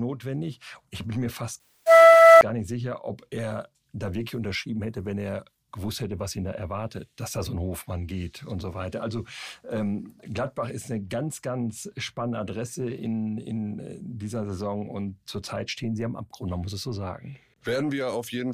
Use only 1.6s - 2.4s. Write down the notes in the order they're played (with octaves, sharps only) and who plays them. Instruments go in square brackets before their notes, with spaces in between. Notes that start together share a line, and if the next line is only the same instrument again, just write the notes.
[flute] E5